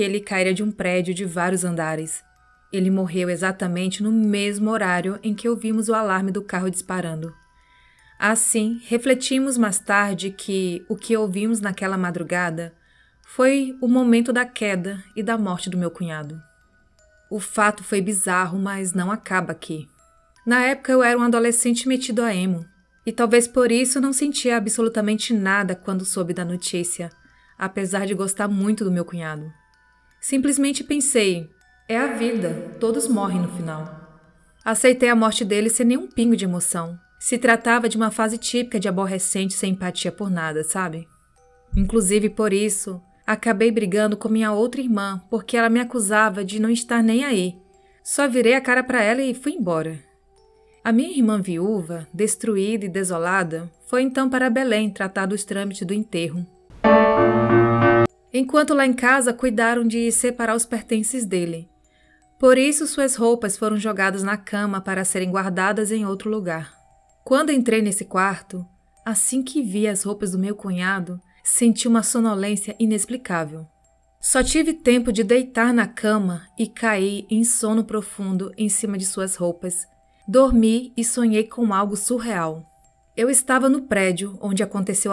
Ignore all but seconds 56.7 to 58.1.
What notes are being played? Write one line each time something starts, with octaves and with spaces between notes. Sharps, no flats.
A3 D5
A#2
A#2
A#2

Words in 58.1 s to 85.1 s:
enquanto lá em casa cuidaram de separar os pertences dele. Por isso, suas roupas foram jogadas na cama para serem guardadas em outro lugar. Quando entrei nesse quarto, assim que vi as roupas do meu cunhado, senti uma sonolência inexplicável. Só tive tempo de deitar na cama e cair em sono profundo em cima de suas roupas Dormi e sonhei com algo surreal. Eu estava no prédio onde aconteceu